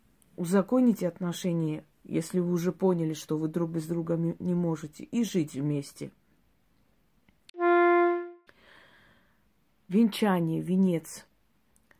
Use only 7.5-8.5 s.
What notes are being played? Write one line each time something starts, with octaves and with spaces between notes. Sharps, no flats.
F4